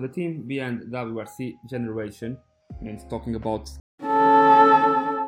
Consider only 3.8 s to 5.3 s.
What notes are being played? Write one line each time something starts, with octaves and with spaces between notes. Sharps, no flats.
C#4 A4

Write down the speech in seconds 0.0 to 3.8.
the team behind WRC Generation means talking about